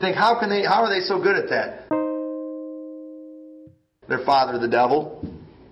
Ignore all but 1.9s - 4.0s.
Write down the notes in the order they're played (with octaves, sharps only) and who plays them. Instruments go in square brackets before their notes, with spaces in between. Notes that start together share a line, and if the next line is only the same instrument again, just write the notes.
[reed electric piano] D#4 C5